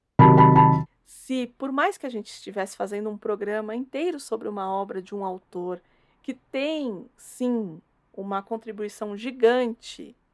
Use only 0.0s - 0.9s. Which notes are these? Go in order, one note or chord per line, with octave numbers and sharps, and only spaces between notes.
C3 D#3 F#3 A5 B5
A5 B5
A5 B5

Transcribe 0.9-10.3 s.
se, por mais que a gente estivesse fazendo um programa inteiro sobre uma obra de um autor que tem, sim, uma contribuição gigante